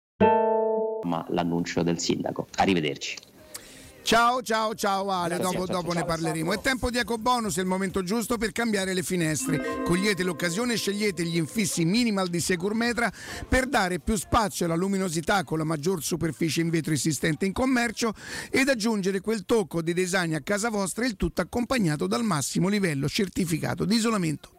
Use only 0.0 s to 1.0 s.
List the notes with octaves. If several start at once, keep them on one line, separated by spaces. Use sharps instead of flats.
A3 A#4 D#5 A5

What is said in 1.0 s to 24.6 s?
ma l'annuncio del sindaco. Arrivederci. Ciao, ciao, ciao Ale, Grazie, dopo, ciao, dopo ciao, ne parleremo. È tempo di EcoBonus, è il momento giusto per cambiare le finestre. Cogliete l'occasione e scegliete gli infissi minimal di Securmetra per dare più spazio alla luminosità con la maggior superficie in vetro esistente in commercio ed aggiungere quel tocco di design a casa vostra, il tutto accompagnato dal massimo livello certificato di isolamento